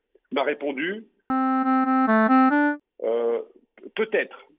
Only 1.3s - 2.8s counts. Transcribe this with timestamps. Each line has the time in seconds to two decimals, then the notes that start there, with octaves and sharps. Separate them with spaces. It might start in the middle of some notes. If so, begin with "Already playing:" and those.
Already playing: C4
1.64 C4
1.86 C4
2.07 A3
2.29 C4
2.51 D4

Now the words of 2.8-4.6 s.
euh, peut-être.